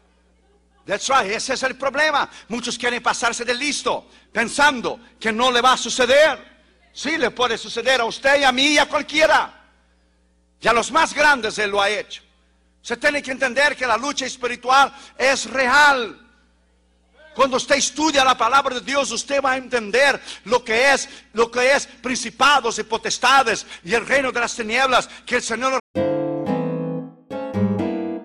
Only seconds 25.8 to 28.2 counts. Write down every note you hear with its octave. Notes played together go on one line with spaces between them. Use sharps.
D3 A#3 E4 C5
E3 G3 A3 B3 C4 D#4
A3 C#4 C5 C#5
G#2 G3 G#3
A#3 B3 D4 E4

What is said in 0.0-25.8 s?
That's right, ese es el problema. Muchos quieren pasarse de listo, pensando que no le va a suceder. Sí, le puede suceder a usted y a mí y a cualquiera. Y a los más grandes Él lo ha hecho. Se tiene que entender que la lucha espiritual es real. Cuando usted estudia la palabra de Dios, usted va a entender lo que es, lo que es principados y potestades y el reino de las tinieblas, que el Señor lo